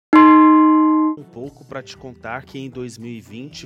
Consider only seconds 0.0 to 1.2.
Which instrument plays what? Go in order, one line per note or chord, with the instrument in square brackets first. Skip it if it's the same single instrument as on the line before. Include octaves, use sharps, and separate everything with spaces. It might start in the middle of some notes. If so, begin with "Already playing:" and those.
[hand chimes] D#4 C6